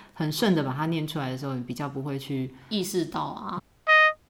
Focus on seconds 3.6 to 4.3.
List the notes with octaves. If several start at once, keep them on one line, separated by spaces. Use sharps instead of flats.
D#5